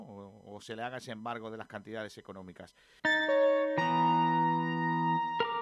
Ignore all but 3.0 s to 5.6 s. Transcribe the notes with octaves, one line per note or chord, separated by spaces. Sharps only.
D#4 A6
C#5
E3 B3 A#5
A#4 A#5 D6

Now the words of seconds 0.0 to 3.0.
O, se le haga ese embargo de las cantidades económicas.